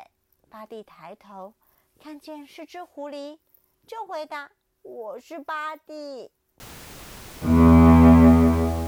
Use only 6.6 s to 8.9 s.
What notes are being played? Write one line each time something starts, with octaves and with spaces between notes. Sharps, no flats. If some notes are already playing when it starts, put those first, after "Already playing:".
E2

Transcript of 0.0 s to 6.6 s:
巴蒂抬头，看见是只狐狸。就回答：“我是巴蒂。”